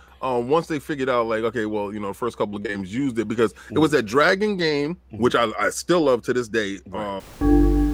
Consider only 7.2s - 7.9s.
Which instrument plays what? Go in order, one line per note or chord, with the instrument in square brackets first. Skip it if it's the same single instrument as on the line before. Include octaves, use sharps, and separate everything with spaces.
[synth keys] G1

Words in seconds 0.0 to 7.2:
um, once they figured out like okay, well you know, first couple of games used it because it was that Dragon game, Mhm. which I, I still love to this day Right.